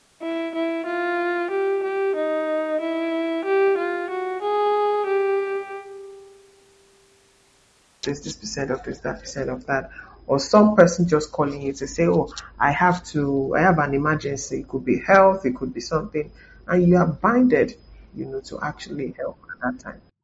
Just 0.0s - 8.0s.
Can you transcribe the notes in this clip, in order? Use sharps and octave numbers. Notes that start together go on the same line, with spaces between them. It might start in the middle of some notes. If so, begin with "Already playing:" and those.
E4
E4
F4
G4
G4
D#4
E4
G4
F4
F#4
G#4
G4